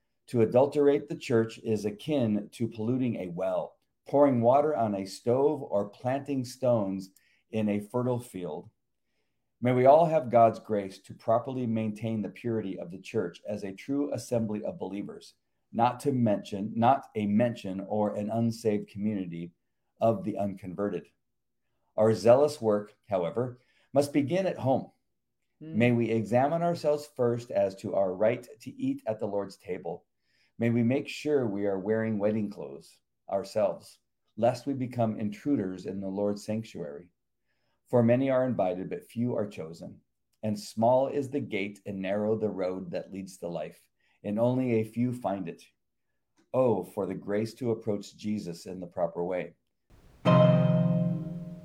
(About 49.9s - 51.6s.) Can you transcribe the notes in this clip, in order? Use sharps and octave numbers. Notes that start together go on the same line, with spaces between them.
C3 D#3 F3 C5 D#5 C6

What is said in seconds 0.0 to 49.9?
To adulterate the church is akin to polluting a well, pouring water on a stove, or planting stones in a fertile field. May we all have God's grace to properly maintain the purity of the church as a true assembly of believers, not to mention, not a mention or an unsaved community of the unconverted. Our zealous work, however, must begin at home. Mm, May we examine ourselves first as to our right to eat at the Lord's table. May we make sure we are wearing wedding clothes ourselves, lest we become intruders in the Lord's sanctuary. For many are invited, but few are chosen. And small is the gate and narrow the road that leads to life, and only a few find it. Oh, for the grace to approach Jesus in the proper way.